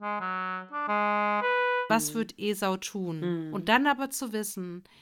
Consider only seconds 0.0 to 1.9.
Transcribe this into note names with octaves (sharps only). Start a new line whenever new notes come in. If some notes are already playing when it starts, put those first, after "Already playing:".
G#3
F#3
D4
G#3
B4